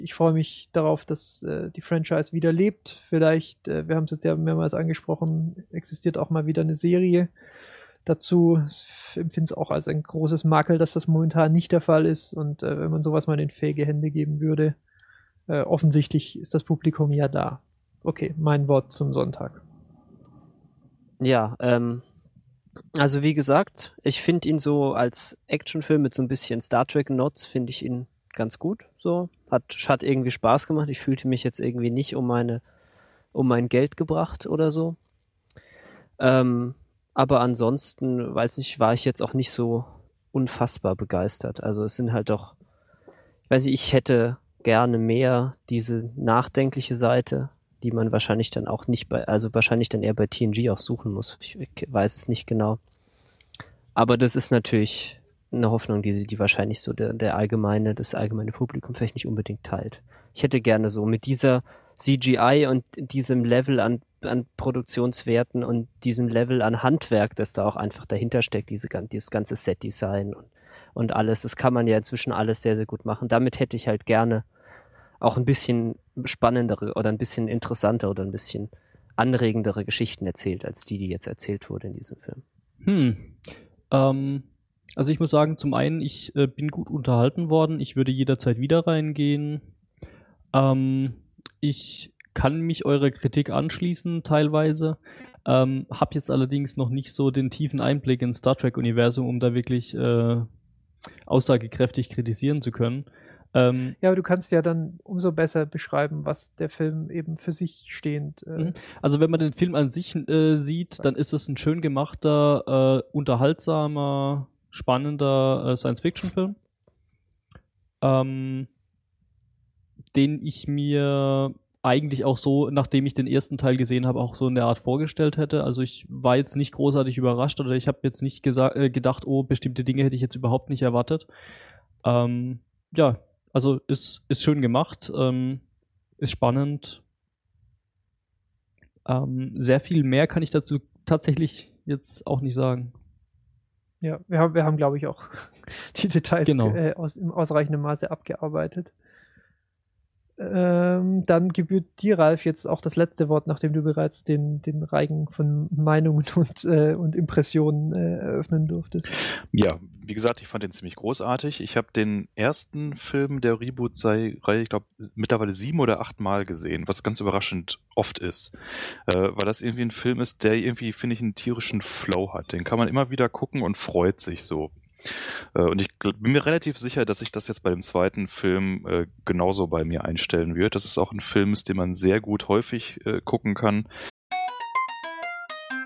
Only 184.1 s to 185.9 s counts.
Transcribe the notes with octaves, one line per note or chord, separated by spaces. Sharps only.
F#4
B4
A#5
C6
A#5
E4
F5
D#5
C4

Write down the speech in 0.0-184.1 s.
Ich freue mich darauf, dass äh, die Franchise wieder lebt. Vielleicht, äh, wir haben es jetzt ja mehrmals angesprochen, existiert auch mal wieder eine Serie dazu. Ich empfinde es auch als ein großes Makel, dass das momentan nicht der Fall ist. Und äh, wenn man sowas mal in fähige Hände geben würde, äh, offensichtlich ist das Publikum ja da. Okay, mein Wort zum Sonntag. Ja, ähm, also wie gesagt, ich finde ihn so als Actionfilm mit so ein bisschen Star Trek Nots finde ich ihn ganz gut. So hat hat irgendwie Spaß gemacht. Ich fühlte mich jetzt irgendwie nicht um meine um mein Geld gebracht oder so. Ähm, aber ansonsten weiß nicht, war ich jetzt auch nicht so unfassbar begeistert. Also es sind halt doch, ich weiß nicht, ich hätte gerne mehr diese nachdenkliche Seite, die man wahrscheinlich dann auch nicht bei, also wahrscheinlich dann eher bei TNG auch suchen muss. Ich, ich weiß es nicht genau. Aber das ist natürlich eine Hoffnung, die, die wahrscheinlich so der, der allgemeine, das allgemeine Publikum vielleicht nicht unbedingt teilt. Ich hätte gerne so mit dieser CGI und diesem Level an, an Produktionswerten und diesem Level an Handwerk, das da auch einfach dahinter steckt, diese, dieses ganze Set-Design und, und alles. Das kann man ja inzwischen alles sehr, sehr gut machen. Damit hätte ich halt gerne auch ein bisschen spannendere oder ein bisschen interessanter oder ein bisschen anregendere Geschichten erzählt, als die, die jetzt erzählt wurde in diesem Film. Hm. Ähm, also ich muss sagen, zum einen, ich äh, bin gut unterhalten worden. Ich würde jederzeit wieder reingehen. Ähm, ich kann mich eurer Kritik anschließen, teilweise. Ähm, hab jetzt allerdings noch nicht so den tiefen Einblick ins Star Trek-Universum, um da wirklich äh, aussagekräftig kritisieren zu können. Ähm, Ja, aber du kannst ja dann umso besser beschreiben, was der Film eben für sich stehend. Äh, Mhm. Also wenn man den Film an sich äh, sieht, dann ist es ein schön gemachter, äh, unterhaltsamer, spannender äh, Science-Fiction-Film, ähm, den ich mir eigentlich auch so, nachdem ich den ersten Teil gesehen habe, auch so in der Art vorgestellt hätte. Also ich war jetzt nicht großartig überrascht oder ich habe jetzt nicht äh, gedacht, oh, bestimmte Dinge hätte ich jetzt überhaupt nicht erwartet. Ähm, ja, also ist, ist schön gemacht, ähm, ist spannend. Ähm, sehr viel mehr kann ich dazu tatsächlich jetzt auch nicht sagen. Ja, wir haben, wir haben glaube ich, auch die Details Genau. äh, aus, im ausreichenden Maße abgearbeitet. Ähm, dann gebührt dir, Ralf, jetzt auch das letzte Wort, nachdem du bereits den, den Reigen von Meinungen und, äh, und Impressionen äh, eröffnen durftest. Ja, wie gesagt, ich fand den ziemlich großartig. Ich habe den ersten Film der Reboot-Reihe, ich glaube, mittlerweile sieben oder acht Mal gesehen, was ganz überraschend oft ist. Äh, weil das irgendwie ein Film ist, der irgendwie, finde ich, einen tierischen Flow hat. Den kann man immer wieder gucken und freut sich so. Äh, Und ich bin mir relativ sicher, dass sich das jetzt bei dem zweiten Film äh, genauso bei mir einstellen wird. Das ist auch ein Film, ist, den man sehr gut häufig äh, gucken kann,